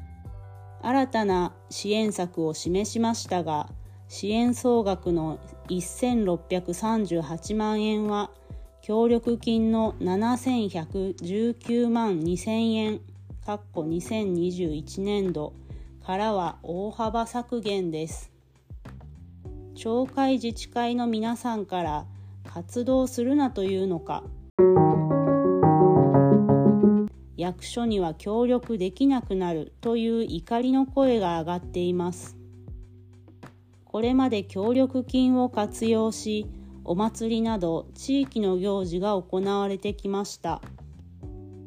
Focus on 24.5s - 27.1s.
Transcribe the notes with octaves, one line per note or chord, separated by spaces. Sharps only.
F#3
D#3
D#3
C#4
C#4
F#3
D#3
F#3
C#3
C#3
G#3
C#3
G#3
G#3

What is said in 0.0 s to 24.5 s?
新たな支援策を示しましたが、支援総額の1638万円は、協力金の7119万2000円、かっこ2021年度。からは大幅削減です。町会自治会の皆さんから活動するなというのか、